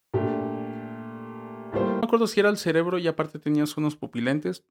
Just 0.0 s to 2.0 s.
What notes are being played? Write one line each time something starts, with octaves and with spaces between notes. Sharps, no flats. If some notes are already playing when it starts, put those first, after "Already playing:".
A#2 A3 D4 G4
A2 G3 A#3 F4 C5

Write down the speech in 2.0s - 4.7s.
acuerdo si era el cerebro y aparte tenías unos pupilentes,